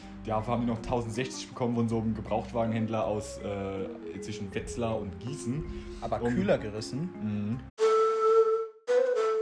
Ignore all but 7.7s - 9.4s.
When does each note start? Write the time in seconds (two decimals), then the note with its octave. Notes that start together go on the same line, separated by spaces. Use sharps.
7.79 A4
8.88 B4
8.98 C5
9.07 B4
9.15 A4